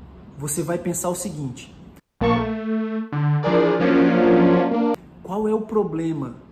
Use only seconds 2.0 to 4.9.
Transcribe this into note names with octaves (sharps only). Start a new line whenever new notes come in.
A#1 A#3 A5 C#6
A3
D3
E3 F3 D4 G#4 A#4 D5
F3 F#3 A#3 C#4 D4 F4
A#3 D4